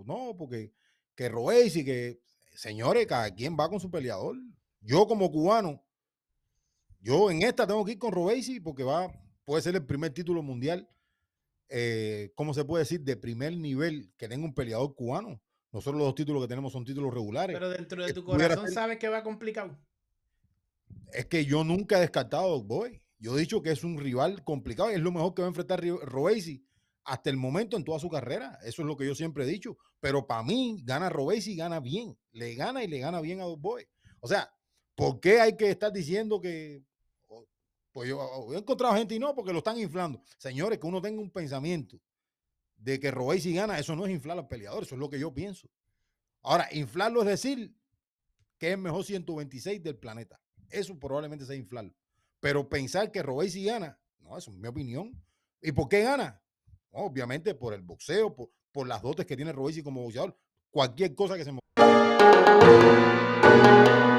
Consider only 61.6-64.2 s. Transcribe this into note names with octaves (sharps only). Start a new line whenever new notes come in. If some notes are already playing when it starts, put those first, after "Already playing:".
A#3 D4 G#4 D5 F5
G#3
F#3
G#3
A#2 F3 A#3 B3
F#3
B2 G#3 A#3 D4 F#4 B4
G#3
B3